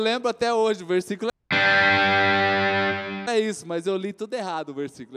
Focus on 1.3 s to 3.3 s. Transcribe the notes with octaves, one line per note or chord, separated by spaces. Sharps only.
G3 D4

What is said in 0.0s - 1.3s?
lembro até hoje, o versículo